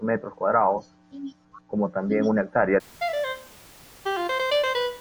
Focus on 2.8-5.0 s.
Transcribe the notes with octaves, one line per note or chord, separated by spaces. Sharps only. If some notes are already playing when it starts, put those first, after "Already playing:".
F5
E5
D5
C5
G4
F4
C5
C5
D5
C5
B4